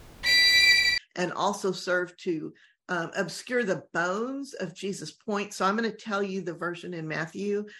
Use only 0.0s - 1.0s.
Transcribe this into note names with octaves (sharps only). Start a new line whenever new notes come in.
B6 D7